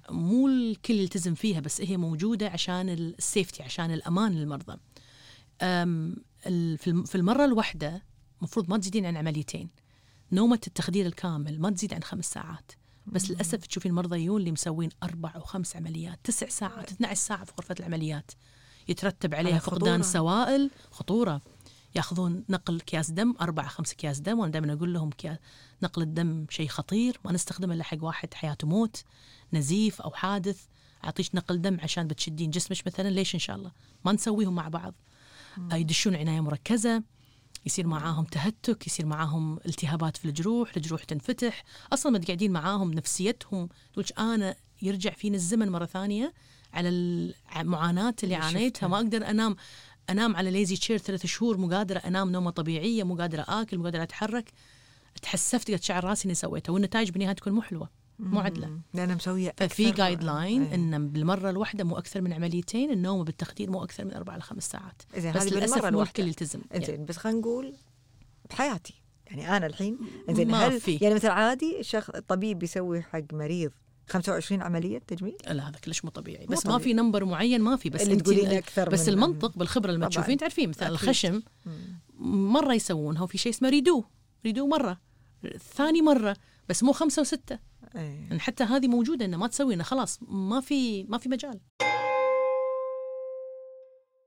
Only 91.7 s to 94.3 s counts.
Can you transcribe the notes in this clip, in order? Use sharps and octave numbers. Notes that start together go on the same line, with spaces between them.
C5 G#5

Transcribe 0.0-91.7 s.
مو الكل يلتزم فيها بس هي موجودة عشان ال safety عشان الأمان للمرضى. في الم- في المرة الواحدة المفروض ما تزيدين عن عمليتين. نومه التخدير الكامل ما تزيد عن خمس ساعات. بس للأسف تشوفين مرضى يون اللي مسوين أربع وخمس عمليات تسع ساعات 12 ساعة في غرفة العمليات. يترتب عليها على فقدان خطورة. سوائل خطورة. ياخذون نقل اكياس دم أربعة خمسة اكياس دم وأنا دائما أقول لهم نقل الدم شيء خطير ما نستخدمه إلا حق واحد حياته موت نزيف أو حادث. أعطيك نقل دم عشان بتشدين جسمك مثلا ليش؟ إن شاء الله. ما نسويهم مع بعض. آه، يدشون عناية مركزة يصير معاهم تهتك يصير معاهم التهابات في الجروح الجروح تنفتح. أصلا ما قاعدين معاهم نفسيتهم تقول أنا يرجع فيني الزمن مرة ثانية على المعاناه اللي عانيتها. ما أقدر أنام. أنام على lazy chair ثلاث شهور مو قادرة أنام نومة طبيعية مو قادرة آكل مو قادرة أتحرك تحسفت قد شعر راسي إني سويته والنتائج بالنهاية تكون مو حلوة مو عدلة مم. لأن مسوية ففي guideline. إن بالمرة الواحدة مو أكثر من عمليتين النوم بالتخدير مو أكثر من أربع لخمس ساعات زين بس للأسف مو. الكل يلتزم يعني. انزين بس خلينا نقول بحياتي يعني أنا الحين إنزين ما هل في. يعني مثلا عادي شخص طبيب يسوي حق مريض 25 عملية تجميل لا هذا كلش مو طبيعي مو بس ما. في number معين ما في بس اللي تقولين أكثر بس من- المنطق بالخبره لما. تشوفين تعرفين مثلا. الخشم. مرة يسوونها وفي شيء اسمه redo redo مرة ثاني مرة بس مو خمسة وستة إيه يعني حتى هذه موجودة إنه ما تسوي انه خلاص ما في ما في مجال